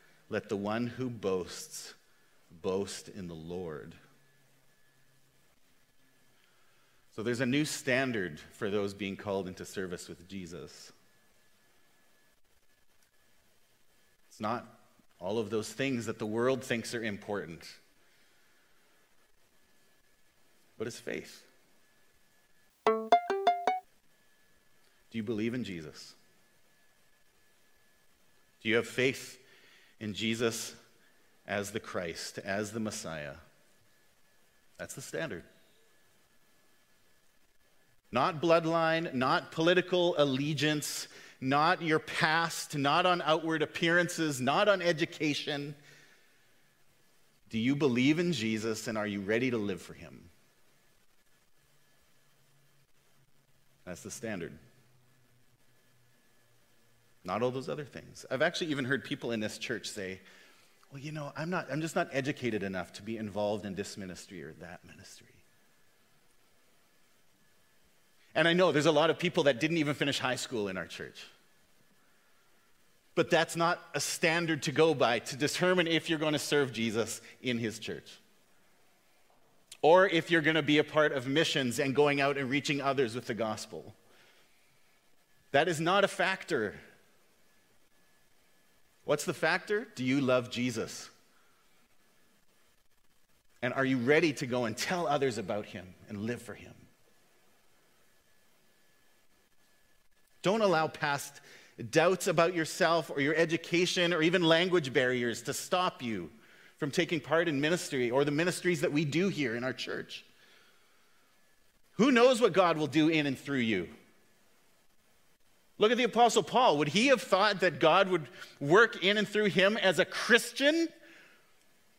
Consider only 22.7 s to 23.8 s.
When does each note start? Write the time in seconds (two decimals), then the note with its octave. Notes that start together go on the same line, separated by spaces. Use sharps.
22.87 A3
23.12 F5
23.30 G4
23.47 F5
23.67 F#5